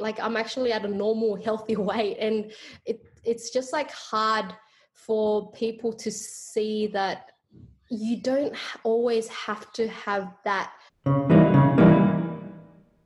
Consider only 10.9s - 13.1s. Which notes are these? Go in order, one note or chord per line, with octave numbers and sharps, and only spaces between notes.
C#3
E3 G3 A#3 D#4
C#3
E3 G3 A#3 D#4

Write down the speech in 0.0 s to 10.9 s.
Like I'm actually at a normal, healthy weight. And it it's just like hard for people to see that you don't always have to have that,